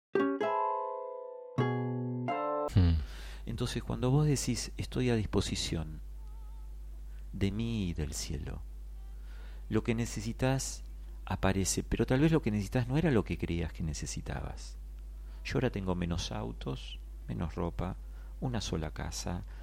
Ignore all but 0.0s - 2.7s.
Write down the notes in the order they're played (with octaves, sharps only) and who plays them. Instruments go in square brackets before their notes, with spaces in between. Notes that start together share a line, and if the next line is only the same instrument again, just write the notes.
[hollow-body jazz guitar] C#4 G4
[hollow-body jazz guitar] G#4 E5 [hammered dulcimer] B4 C5 A5
[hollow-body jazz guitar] B2 G#4
[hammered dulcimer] D3 A4 C5 [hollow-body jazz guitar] F5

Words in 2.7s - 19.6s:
Hmm. Entonces cuando vos decís estoy a disposición de mí y del cielo, lo que necesitas aparece, pero tal vez lo que necesitas no era lo que creías que necesitabas. Yo ahora tengo menos autos, menos ropa, una sola casa,